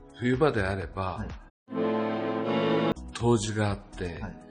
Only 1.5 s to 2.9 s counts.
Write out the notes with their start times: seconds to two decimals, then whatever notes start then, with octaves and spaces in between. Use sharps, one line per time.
1.71 A2 D3 F3 A3 C4
2.44 A#2 E3 A3 C#4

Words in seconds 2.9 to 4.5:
冬至があって、はい。